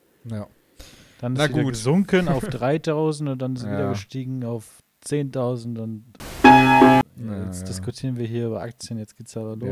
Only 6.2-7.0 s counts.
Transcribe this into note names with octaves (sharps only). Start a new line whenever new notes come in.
C3 G#5
C3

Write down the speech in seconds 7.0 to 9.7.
ja, Ja, jetzt ja. diskutieren wir hier über Aktien, jetzt geht's aber Ja.